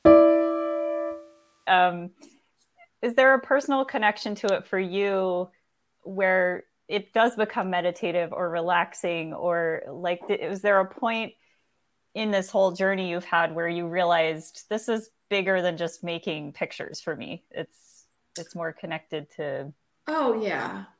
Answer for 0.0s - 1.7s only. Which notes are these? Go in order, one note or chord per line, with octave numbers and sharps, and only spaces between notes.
E4 D5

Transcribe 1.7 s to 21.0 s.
um is there a personal connection to it for you where it does become meditative or relaxing or like is there a point in this whole journey you've had where you realized this is bigger than just making pictures for me it's it's more connected to oh yeah